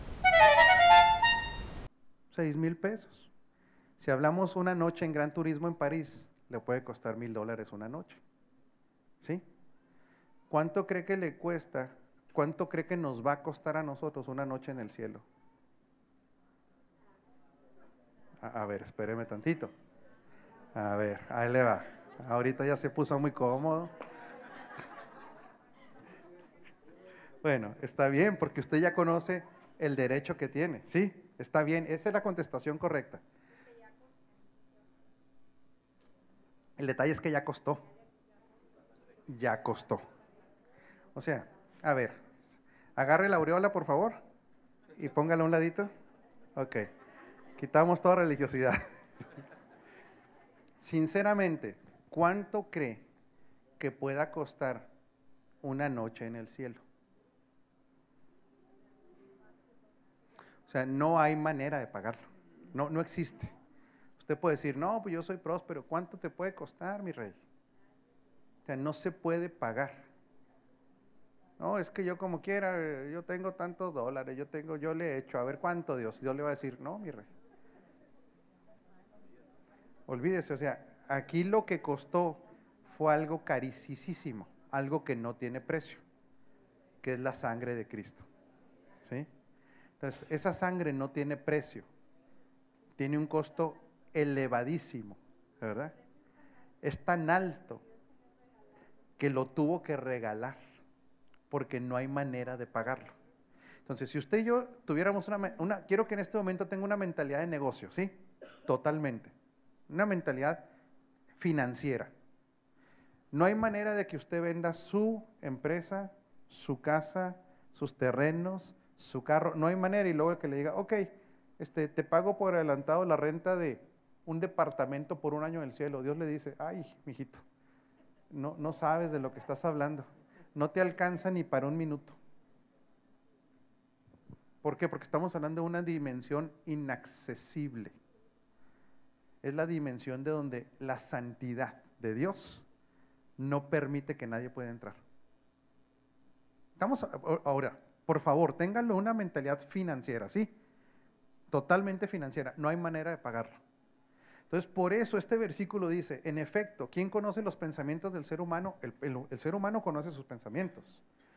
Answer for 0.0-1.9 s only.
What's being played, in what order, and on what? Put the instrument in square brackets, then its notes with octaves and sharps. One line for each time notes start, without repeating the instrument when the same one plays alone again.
[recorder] F#5
E5
[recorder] D#5 [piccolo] A5
[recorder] D5
[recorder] E5 [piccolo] A#5
[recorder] F#5
F5
[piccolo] A5
A#5